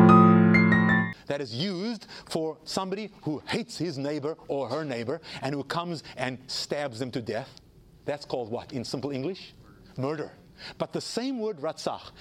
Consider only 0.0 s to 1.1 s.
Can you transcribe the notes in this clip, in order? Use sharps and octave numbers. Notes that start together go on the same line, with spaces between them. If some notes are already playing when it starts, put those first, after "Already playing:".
Already playing: A2 F3
D#6
C7
A#6
A6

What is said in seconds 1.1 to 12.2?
that is used for somebody who hates his neighbor or her neighbor and who comes and stabs them to death. That's called what in simple English? Murder. But the same word ratzach